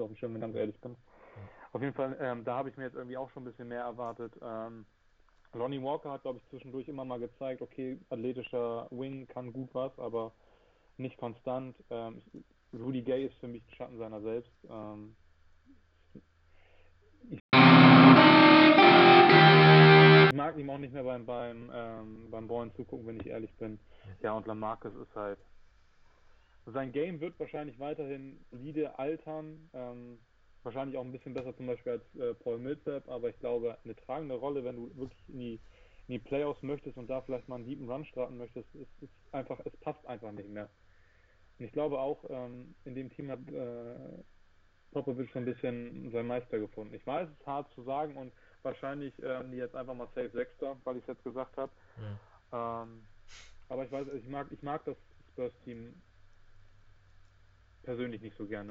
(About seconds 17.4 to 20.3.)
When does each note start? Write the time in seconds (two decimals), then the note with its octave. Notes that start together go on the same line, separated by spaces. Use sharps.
17.53 E2 C3
18.16 D#4 D5
18.78 F4 G4
19.30 D#3 G4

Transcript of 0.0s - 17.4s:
auf dem Schirm, wenn ich ganz ehrlich bin. Mhm. Auf jeden Fall, ähm, da habe ich mir jetzt irgendwie auch schon ein bisschen mehr erwartet. Ähm, Lonnie Walker hat, glaube ich, zwischendurch immer mal gezeigt, okay, athletischer Wing kann gut was, aber nicht konstant. Ähm, Rudy Gay ist für mich ein Schatten seiner selbst. Ähm, ich